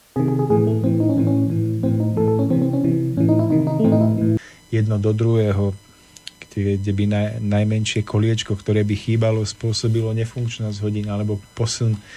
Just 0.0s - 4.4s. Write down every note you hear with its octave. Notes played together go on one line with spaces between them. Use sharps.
C3 D#3 G#4
G#4
G#4
A2 E3 G#4
A3
A2 E3 C4
D#4
C#4
A2 E3 C4
C#4
A2 E3
A2 E3 C4
D#4
A2 E3 A4
A4
C#4
C3 E3 C4
C4
C#4
C3 E3
A2 E3 C#4
D#4
E4
C3 D#3 D#4
D#4
A3
A2 E3 C4
D#4
E4
A2 E3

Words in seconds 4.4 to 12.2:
jedno do druhého, kde by naj, najmenšie koliečko, ktoré by chýbalo, spôsobilo nefunkčnosť hodín alebo posun